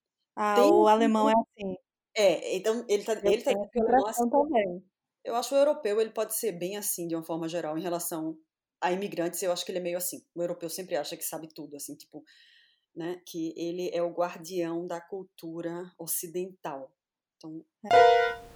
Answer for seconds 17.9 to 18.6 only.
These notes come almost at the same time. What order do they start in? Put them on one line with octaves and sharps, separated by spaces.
F5 B4 A#4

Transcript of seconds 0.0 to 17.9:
Ah, Tem o alemão é assim. É, então ele tá, ele tá assim, também. Eu acho o europeu ele pode ser bem assim de uma forma geral em relação a imigrantes. Eu acho que ele é meio assim. O europeu sempre acha que sabe tudo, assim, tipo, né? Que ele é o guardião da cultura ocidental. Então, é.